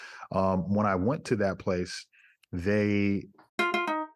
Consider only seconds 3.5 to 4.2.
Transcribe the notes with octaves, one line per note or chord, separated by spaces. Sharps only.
F4
F4
D#4